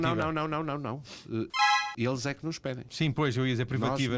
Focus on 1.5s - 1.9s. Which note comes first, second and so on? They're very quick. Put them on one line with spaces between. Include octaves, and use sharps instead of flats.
C6 E6 G#5 B6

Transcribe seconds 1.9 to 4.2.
Eles é que nos pedem. Sim, pois, eu ia dizer privativa.